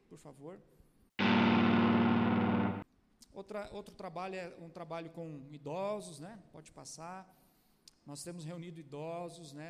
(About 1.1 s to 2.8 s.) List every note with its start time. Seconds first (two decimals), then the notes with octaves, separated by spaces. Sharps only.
1.20 G2 A#2